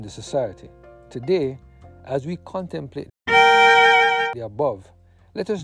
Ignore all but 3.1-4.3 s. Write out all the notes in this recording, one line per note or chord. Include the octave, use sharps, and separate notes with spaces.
A#4 G5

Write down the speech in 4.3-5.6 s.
the above, let us